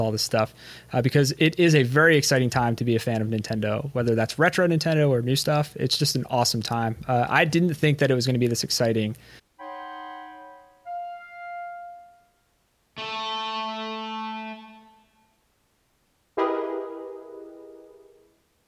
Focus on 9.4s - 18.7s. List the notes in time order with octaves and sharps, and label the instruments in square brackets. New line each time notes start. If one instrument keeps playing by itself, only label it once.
[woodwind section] D#4 C#5 F#5 G5 B5 C6
F5
[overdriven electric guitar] A3 A4
[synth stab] E4 G4 G#4 A#4 B4 D#5